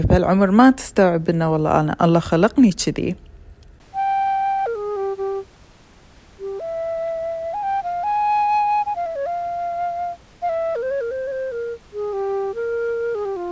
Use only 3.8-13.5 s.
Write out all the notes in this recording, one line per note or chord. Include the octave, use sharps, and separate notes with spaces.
G5
A#4
G#4
G4
G4
G4
E5
G#5
G5
F5
G#5
G#5
F5
E5
C#5
F5
F5
E5
A#4
C5
C#5
A#4
C5
C#5
C5
A#4
G#4
G4
A#4
G#4
G4
F4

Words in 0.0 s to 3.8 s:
بهالعمر ما تستوعب إنه والله أنا الله خلقني كذي.